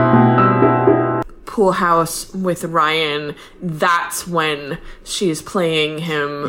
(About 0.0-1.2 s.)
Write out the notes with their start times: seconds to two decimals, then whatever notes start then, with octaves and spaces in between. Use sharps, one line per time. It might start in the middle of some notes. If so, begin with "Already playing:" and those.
Already playing: B2 C4 E4
0.13 B2
0.38 G3 E6
0.62 E4
0.87 E4